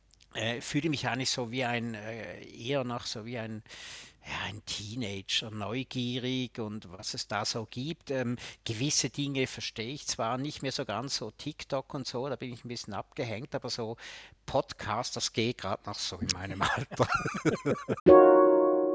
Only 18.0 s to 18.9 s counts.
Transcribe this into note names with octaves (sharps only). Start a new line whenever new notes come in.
D#4 F4 F#4 A#4 C#5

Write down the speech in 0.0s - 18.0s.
äh, fühle mich eigentlich so wie ein, äh, eher noch so wie ein, ja, ein Teenager, neugierig und was es da so gibt. Ähm, gewisse Dinge verstehe ich zwar nicht mehr so ganz, so TikTok und so, da bin ich ein bisschen abgehängt, aber so Podcast, das geht gerade noch so in meinem Alter.